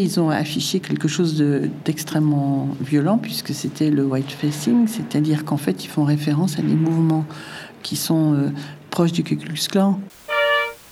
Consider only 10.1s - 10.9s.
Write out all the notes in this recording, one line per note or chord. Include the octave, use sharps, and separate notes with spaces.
A#4 D5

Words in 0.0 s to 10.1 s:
ils ont affiché quelque chose d'extrêmement violent puisque c'était le white facing, c'est-à-dire qu'en fait ils font référence à des mouvements qui sont proches du Ku Klux Klan